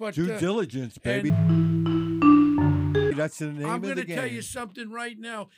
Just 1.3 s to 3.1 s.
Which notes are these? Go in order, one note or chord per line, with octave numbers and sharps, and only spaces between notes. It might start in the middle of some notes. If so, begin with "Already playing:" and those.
Already playing: G#2 E3
E4
E4
D4
F#2 D3
G#4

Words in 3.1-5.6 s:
That's the name of the thing. I'm gonna tell you something right now.